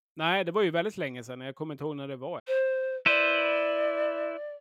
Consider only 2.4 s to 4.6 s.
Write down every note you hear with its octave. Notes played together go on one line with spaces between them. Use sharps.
C5
E4 B4 C5 D5